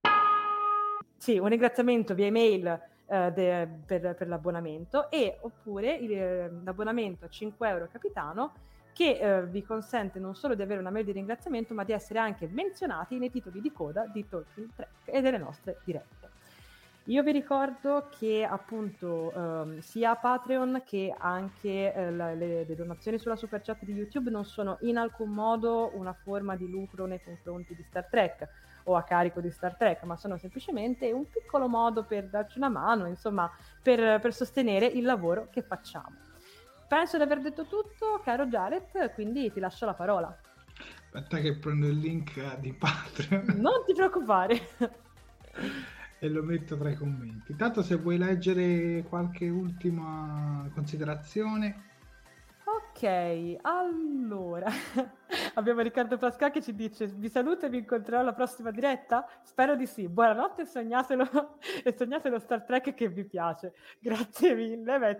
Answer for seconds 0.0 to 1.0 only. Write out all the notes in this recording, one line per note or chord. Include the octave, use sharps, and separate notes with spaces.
G#4